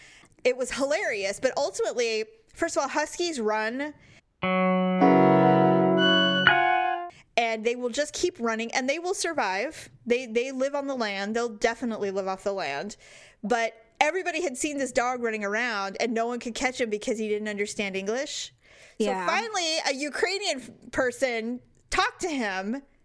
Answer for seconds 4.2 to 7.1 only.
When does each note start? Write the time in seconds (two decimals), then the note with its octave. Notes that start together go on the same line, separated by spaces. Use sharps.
4.43 F#3
5.01 C#3 B3 E4 F#4 A#4
5.98 C#5 F#6
6.47 F4 F#5 G#5 F#6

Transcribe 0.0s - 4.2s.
It was hilarious, but ultimately, first of all, huskies run.